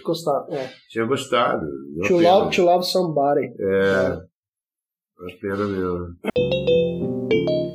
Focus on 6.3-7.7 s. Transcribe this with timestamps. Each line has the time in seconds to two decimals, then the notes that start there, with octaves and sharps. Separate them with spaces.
6.36 C#2 C#3 F#3 B4
6.52 C5
6.67 F2 C3 F3 B4
6.99 B2 G3 C4
7.31 D#2 C#3 F3 A4
7.47 D#5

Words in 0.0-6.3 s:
Gostar, é. Tinha gostado. To love, to love Somebody. É. Uma pena mesmo.